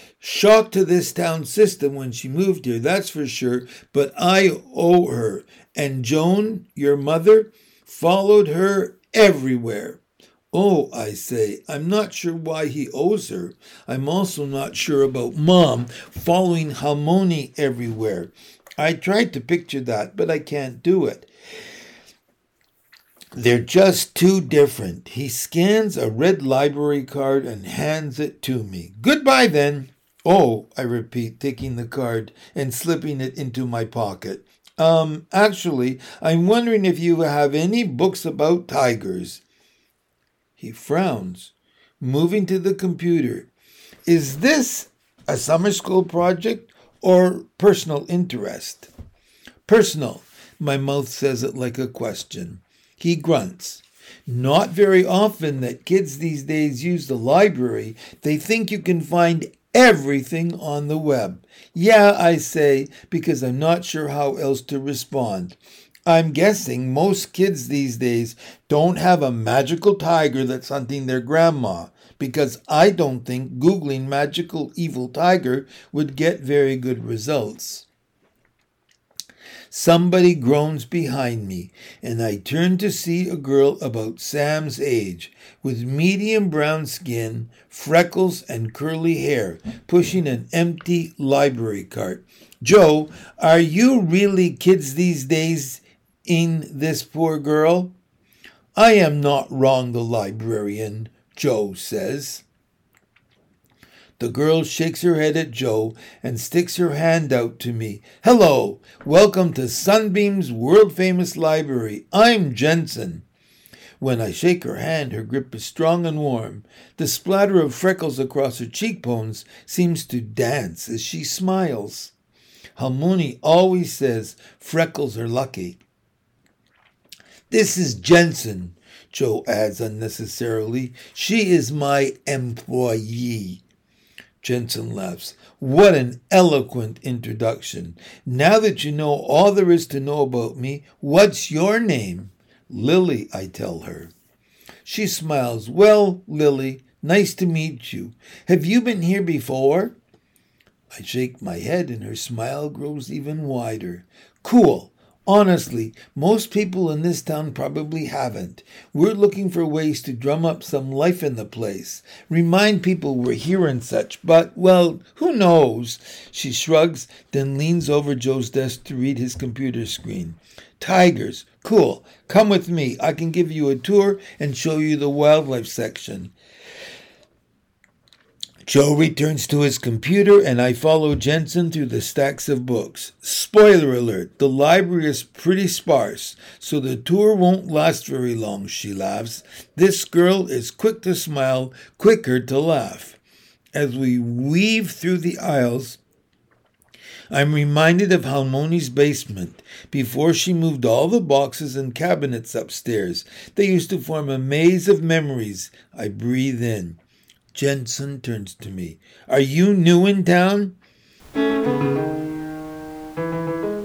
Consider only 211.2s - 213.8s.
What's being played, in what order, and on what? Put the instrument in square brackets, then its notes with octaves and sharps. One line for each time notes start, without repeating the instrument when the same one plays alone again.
[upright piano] A3 [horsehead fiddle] C#4
[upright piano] A3
[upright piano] C#3 [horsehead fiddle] B3
[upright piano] C#3
D#3
E3
E3
E3
G#3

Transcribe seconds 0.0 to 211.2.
Shocked to this town system when she moved here, that's for sure, but I owe her. And Joan, your mother, followed her everywhere. Oh, I say, I'm not sure why he owes her. I'm also not sure about Mom following Halmoni everywhere. I tried to picture that, but I can't do it. They're just too different. He scans a red library card and hands it to me. Goodbye then. Oh, I repeat, taking the card and slipping it into my pocket. Um, actually, I'm wondering if you have any books about tigers. He frowns, moving to the computer. Is this a summer school project or personal interest? Personal. My mouth says it like a question. He grunts. Not very often that kids these days use the library. They think you can find everything on the web. Yeah, I say, because I'm not sure how else to respond. I'm guessing most kids these days don't have a magical tiger that's hunting their grandma, because I don't think Googling magical evil tiger would get very good results. Somebody groans behind me, and I turn to see a girl about Sam's age, with medium brown skin, freckles, and curly hair, pushing an empty library cart. Joe, are you really kids these days in this poor girl? I am not wrong, the librarian, Joe says. The girl shakes her head at Joe and sticks her hand out to me. Hello, welcome to Sunbeam's world famous library. I'm Jensen. When I shake her hand, her grip is strong and warm. The splatter of freckles across her cheekbones seems to dance as she smiles. Halmoni always says freckles are lucky. This is Jensen, Joe adds unnecessarily. She is my employee. Jensen laughs. What an eloquent introduction. Now that you know all there is to know about me, what's your name? Lily, I tell her. She smiles. Well, Lily, nice to meet you. Have you been here before? I shake my head and her smile grows even wider. Cool. Honestly, most people in this town probably haven't. We're looking for ways to drum up some life in the place, remind people we're here and such, but, well, who knows? She shrugs, then leans over Joe's desk to read his computer screen. Tigers, cool. Come with me. I can give you a tour and show you the wildlife section. Joe returns to his computer and I follow Jensen through the stacks of books. Spoiler alert, the library is pretty sparse, so the tour won't last very long, she laughs. This girl is quick to smile, quicker to laugh. As we weave through the aisles, I'm reminded of Halmoni's basement before she moved all the boxes and cabinets upstairs. They used to form a maze of memories. I breathe in. Jensen turns to me. Are you new in town?